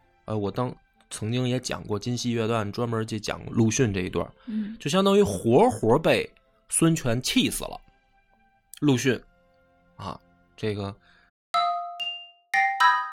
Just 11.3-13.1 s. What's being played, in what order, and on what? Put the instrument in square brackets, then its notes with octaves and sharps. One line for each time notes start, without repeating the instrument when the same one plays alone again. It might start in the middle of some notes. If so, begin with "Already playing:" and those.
[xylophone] F5 D#6 E6
F7
G5 A6 A#6 C7
B5 D#6 E6 G6 G#6 A#6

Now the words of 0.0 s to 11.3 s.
呃，我当曾经也讲过《金溪乐段》，专门去讲陆逊这一段，嗯，就相当于活活被孙权气死了。陆逊，啊，这个